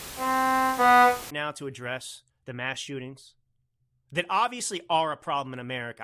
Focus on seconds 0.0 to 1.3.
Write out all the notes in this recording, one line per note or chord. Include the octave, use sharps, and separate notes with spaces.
C4
B3